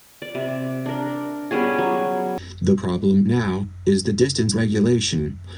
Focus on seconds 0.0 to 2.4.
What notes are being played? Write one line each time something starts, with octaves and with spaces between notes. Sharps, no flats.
D5
C3
D4 A#4
G3 B3 C#4 G#4
F#3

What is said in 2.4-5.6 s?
The problem now is the distance regulation,